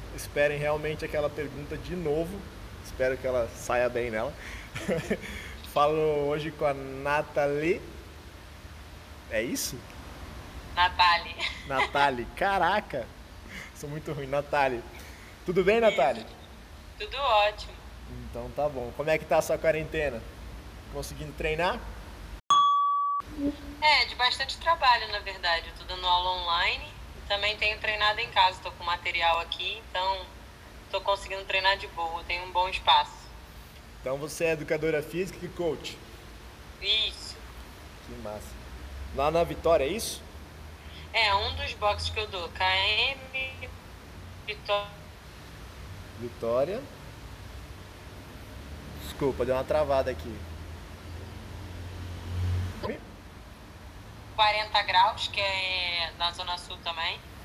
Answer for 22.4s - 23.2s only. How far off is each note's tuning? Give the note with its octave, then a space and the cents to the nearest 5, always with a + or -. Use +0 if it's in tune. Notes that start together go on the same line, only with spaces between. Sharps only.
D6 -45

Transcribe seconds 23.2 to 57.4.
É, de bastante trabalho, na verdade. Eu tô dando aula online e também tenho treinado em casa. Tô com material aqui, então tô conseguindo treinar de boa. Tenho um bom espaço. Então você é educadora física e coach? Isso. Que massa. Lá na Vitória, é isso? É, um dos boxes que eu dou. KM, Vitória. Vitória. Desculpa, deu uma travada aqui. 40 graus, que é na Zona Sul também.